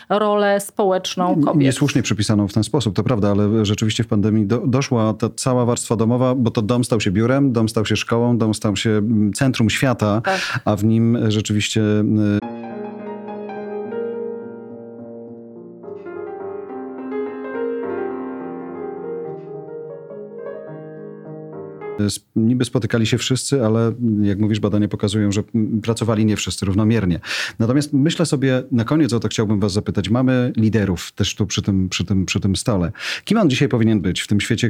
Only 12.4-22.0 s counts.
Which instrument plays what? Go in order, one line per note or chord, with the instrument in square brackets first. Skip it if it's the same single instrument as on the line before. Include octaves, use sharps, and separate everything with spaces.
[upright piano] A#2 G#5
G5
G#3
G#5
G#3
A#5
G#3 G#5
G5
G#3
G4
G#4
A#2
A#4
G#3 A#4
A#2
A#2
A#2
A#2
F3
G2 G#4
F4
G2 G#4
G4
G2
G#4
C4 G4
C4
G#4
C4
C5
C4 A#4
G2
F4
G4
C4
F3 G4
F4
G2
G#4
G4
F3
A#4
D#3 G4
G#4
D#3
A#4
D#3
C#5
G#3 C#5
A#4
G#3 C5
C#5
D#5
D#3
G#3
D#3
G2
G#4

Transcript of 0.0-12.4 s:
rolę społeczną kobiet. Niesłusznie przypisaną w ten sposób, to prawda, ale rzeczywiście w pandemii do, doszła ta cała warstwa domowa, bo to dom stał się biurem, dom stał się szkołą, dom stał się mm, centrum świata, tak. a w nim rzeczywiście e,